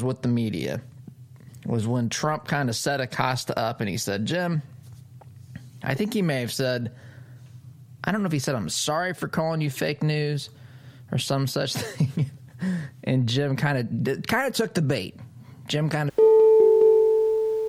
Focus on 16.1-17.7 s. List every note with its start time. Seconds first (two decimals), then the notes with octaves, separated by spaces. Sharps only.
16.18 A4
16.40 A4
16.60 G4
16.81 A4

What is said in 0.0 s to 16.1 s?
with the media was when Trump kind of set Acosta up and he said, Jim, I think he may have said, I don't know if he said, I'm sorry for calling you fake news or some such thing. and Jim kind of kind of took the bait. Jim kind